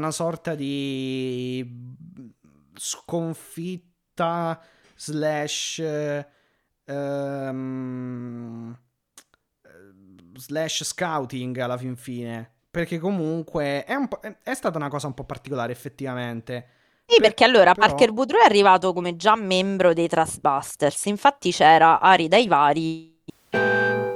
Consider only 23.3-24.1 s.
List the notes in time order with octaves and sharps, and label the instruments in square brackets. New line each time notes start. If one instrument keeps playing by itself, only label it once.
[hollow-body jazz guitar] A#2 G#3 A3 [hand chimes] G4 B4 G#5 [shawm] G5